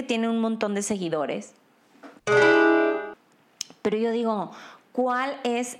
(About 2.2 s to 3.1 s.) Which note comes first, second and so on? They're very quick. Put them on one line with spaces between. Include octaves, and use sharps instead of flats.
G#3 D4 G4 E4